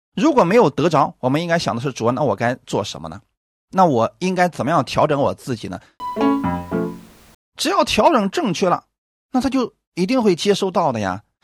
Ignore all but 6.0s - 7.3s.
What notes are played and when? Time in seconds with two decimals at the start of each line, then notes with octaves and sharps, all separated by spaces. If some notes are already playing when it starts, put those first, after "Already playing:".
Already playing: B5
6.16 A3 C#4
6.44 F2
6.71 F3 A3 C#4